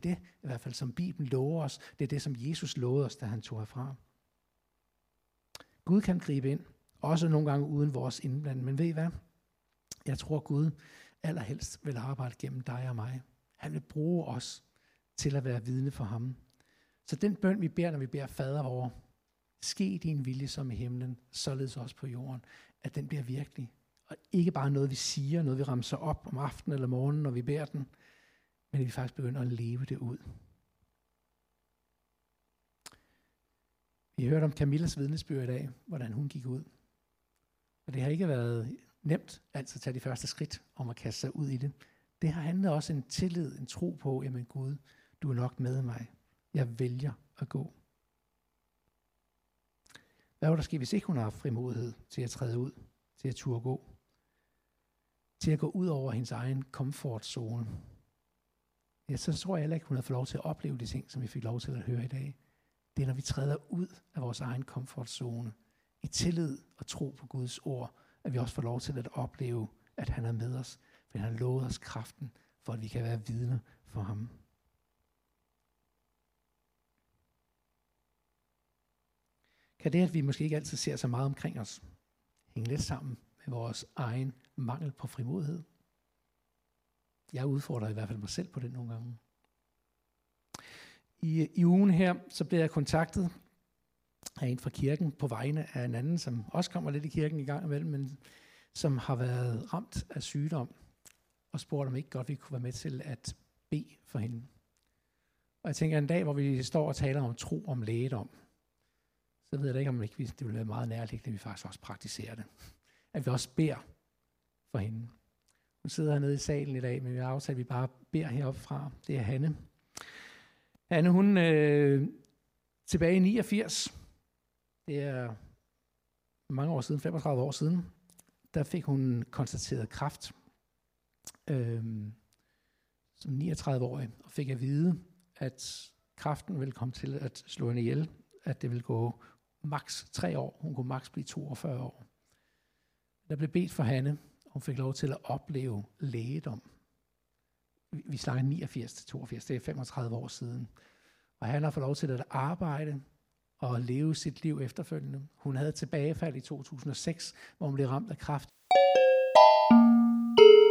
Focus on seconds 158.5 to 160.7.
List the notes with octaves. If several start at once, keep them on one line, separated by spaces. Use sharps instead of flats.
C#5 F#5
C5
D#5 E5 G5 A5 B5
A#3
G#4 A4 A#5 F#7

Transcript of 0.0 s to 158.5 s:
er det, i hvert fald som Bibelen lover os. Det er det, som Jesus lovede os, da han tog herfra. Gud kan gribe ind, også nogle gange uden vores indblanding. Men ved I hvad? Jeg tror, Gud allerhelst vil arbejde gennem dig og mig. Han vil bruge os til at være vidne for ham. Så den bøn, vi beder, når vi beder fader over, ske din vilje som i himlen, således også på jorden, at den bliver virkelig. Og ikke bare noget, vi siger, noget, vi ramser op om aftenen eller morgenen, når vi bærer den, men at vi faktisk begynder at leve det ud. Vi hørte om Camillas vidnesbyrd i dag, hvordan hun gik ud. Og det har ikke været nemt altid at tage de første skridt om at kaste sig ud i det. Det har handlet også en tillid, en tro på, jamen Gud, du er nok med mig. Jeg vælger at gå. Hvad var der sket, hvis ikke hun har haft frimodighed til at træde ud, til at turde gå? Til at gå ud over hendes egen komfortzone? Ja, så tror jeg heller ikke, hun har fået lov til at opleve de ting, som vi fik lov til at høre i dag. Det er, når vi træder ud af vores egen komfortzone, i tillid og tro på Guds ord, at vi også får lov til at opleve, at han er med os, for han har lovet os kraften, for at vi kan være vidner for ham. Kan det, at vi måske ikke altid ser så meget omkring os, hænge lidt sammen med vores egen mangel på frimodighed? Jeg udfordrer i hvert fald mig selv på det nogle gange. I, i ugen her, så blev jeg kontaktet af en fra kirken på vegne af en anden, som også kommer lidt i kirken i gang imellem, men som har været ramt af sygdom, og spurgte om ikke godt vi kunne være med til at bede for hende. Og jeg tænker, en dag, hvor vi står og taler om tro om lægedom, så ved jeg ikke, om ikke det vil være meget nærliggende, at vi faktisk også praktiserer det. At vi også beder for hende. Hun sidder hernede i salen i dag, men vi har aftalt, at vi bare beder heroppe fra. Det er Hanne. Hanne, hun øh, tilbage i 89, det er mange år siden, 35 år siden, der fik hun konstateret kræft øh, som 39-årig, og fik at vide, at kræften ville komme til at slå hende ihjel, at det ville gå maks tre år. Hun kunne maks blive 42 år. Der blev bedt for Hanne, hun fik lov til at opleve lægedom. Vi snakker 89 til 82, det er 35 år siden. Og han har fået lov til at arbejde og leve sit liv efterfølgende. Hun havde tilbagefald i 2006, hvor hun blev ramt af kræft